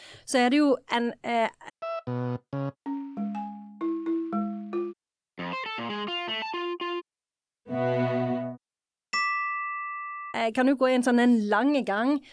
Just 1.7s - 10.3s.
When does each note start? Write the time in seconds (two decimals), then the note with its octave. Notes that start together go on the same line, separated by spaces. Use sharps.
1.82 E5
2.07 B2
2.53 C#3
2.86 C#4
3.17 G#3
3.35 G#5
3.81 E4
4.06 E4
4.33 G#3
4.73 F4
5.39 F2
5.53 C5
5.66 A4
5.78 A#2
5.89 G#3
6.08 F4
6.28 A3
6.42 A5
6.54 F4
6.81 F4
7.69 B2 B3 F#4 E5
9.13 D6 B6 E7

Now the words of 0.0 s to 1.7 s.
så er det jo en eh,